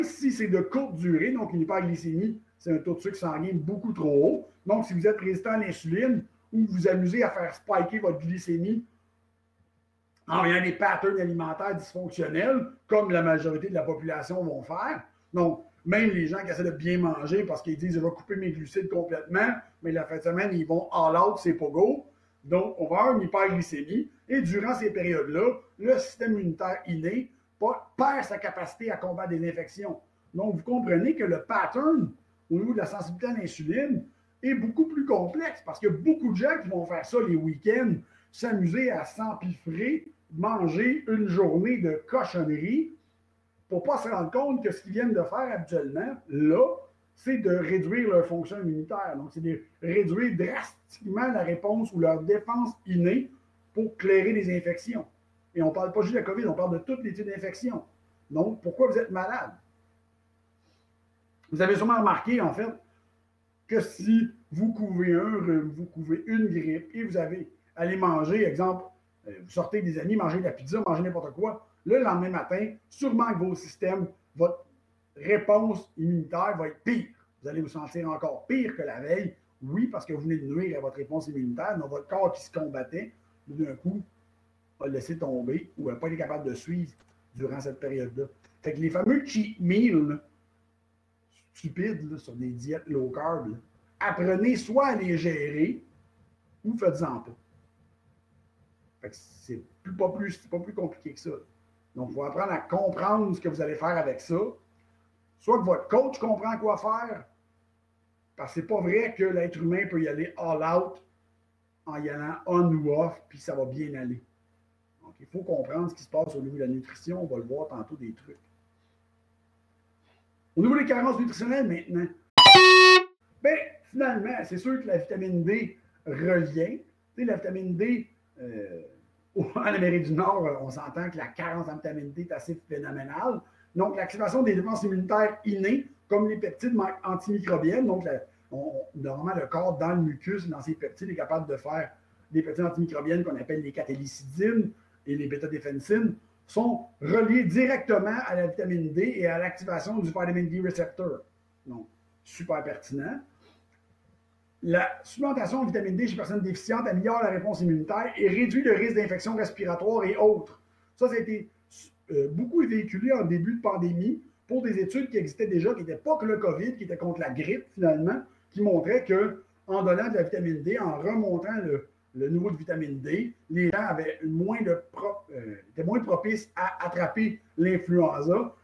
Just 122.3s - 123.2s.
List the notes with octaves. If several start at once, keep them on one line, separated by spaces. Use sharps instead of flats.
B5
G5
F#4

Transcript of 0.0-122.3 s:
si c'est de courte durée, donc une hyperglycémie, c'est un taux de sucre sanguin beaucoup trop haut. Donc, si vous êtes résistant à l'insuline ou vous amusez à faire spiker votre glycémie en ayant des patterns alimentaires dysfonctionnels, comme la majorité de la population vont faire. Donc, même les gens qui essaient de bien manger parce qu'ils disent je vais couper mes glucides complètement, mais la fin de semaine, ils vont all out, c'est pas go. Donc, on va avoir une hyperglycémie. Et durant ces périodes-là, le système immunitaire inné perd sa capacité à combattre des infections. Donc, vous comprenez que le pattern au niveau de la sensibilité à l'insuline est beaucoup plus complexe parce que beaucoup de gens qui vont faire ça les week-ends, s'amuser à s'empiffrer, manger une journée de cochonnerie pour ne pas se rendre compte que ce qu'ils viennent de faire habituellement, là, c'est de réduire leur fonction immunitaire. Donc, c'est de réduire drastiquement la réponse ou leur défense innée pour clairer les infections. Et on ne parle pas juste de la COVID, on parle de toutes les types d'infections. Donc, pourquoi vous êtes malade? Vous avez sûrement remarqué, en fait, que si vous couvez un rhume, vous couvez une grippe et vous avez allé manger, exemple, euh, vous sortez des amis, manger de la pizza, manger n'importe quoi, le lendemain matin, sûrement que vos systèmes, votre réponse immunitaire va être pire. Vous allez vous sentir encore pire que la veille. Oui, parce que vous venez de nuire à votre réponse immunitaire, dans votre corps qui se combattait, d'un coup, a laissé tomber ou n'a pas été capable de suivre durant cette période-là. Fait que les fameux cheat meals, stupides, sur des diètes low carb, apprenez soit à les gérer ou faites-en pas. C'est pas plus, pas plus compliqué que ça. Donc, il faut apprendre à comprendre ce que vous allez faire avec ça. Soit que votre coach comprend quoi faire, parce que c'est pas vrai que l'être humain peut y aller all out en y allant on ou off, puis ça va bien aller. Donc, il faut comprendre ce qui se passe au niveau de la nutrition. On va le voir tantôt des trucs. Au niveau des carences nutritionnelles maintenant,